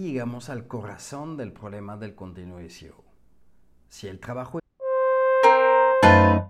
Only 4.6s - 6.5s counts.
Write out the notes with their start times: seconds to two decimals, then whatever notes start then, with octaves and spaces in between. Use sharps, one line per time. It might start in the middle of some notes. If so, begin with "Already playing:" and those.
4.82 C5
5.43 C4 A#4
6.03 F#2 A3 D#4 F4 B4 A5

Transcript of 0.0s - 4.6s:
llegamos al corazón del problema del contenido SEO. Si el trabajo